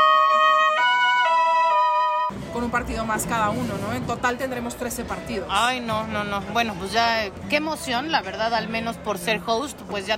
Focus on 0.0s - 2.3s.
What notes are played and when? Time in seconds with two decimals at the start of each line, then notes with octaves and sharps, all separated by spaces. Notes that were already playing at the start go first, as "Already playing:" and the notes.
Already playing: D#5 C#6
0.31 D#5
0.78 F#5 B5
1.25 E5
1.71 D#5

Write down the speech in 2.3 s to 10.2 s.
con un partido más cada uno, ¿no? En total tendremos 13 partidos. Ay, no, no, no. Bueno, pues ya, eh, qué emoción, la verdad, al menos por ser host, pues ya